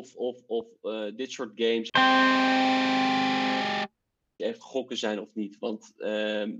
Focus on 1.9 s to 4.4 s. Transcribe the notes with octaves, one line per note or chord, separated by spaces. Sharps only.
G#3 C4 G4 C5